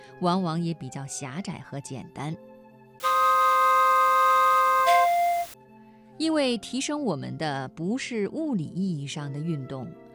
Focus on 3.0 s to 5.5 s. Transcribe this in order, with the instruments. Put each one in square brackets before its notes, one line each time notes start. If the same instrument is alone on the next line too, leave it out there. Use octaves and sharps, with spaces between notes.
[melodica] C5 [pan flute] D#6
[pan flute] F5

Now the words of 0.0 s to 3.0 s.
往往也比较狭窄和简单。